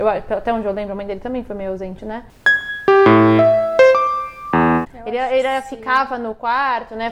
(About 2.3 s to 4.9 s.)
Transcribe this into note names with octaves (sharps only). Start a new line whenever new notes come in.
G#6
G4
A2
E5
C5
D6
E2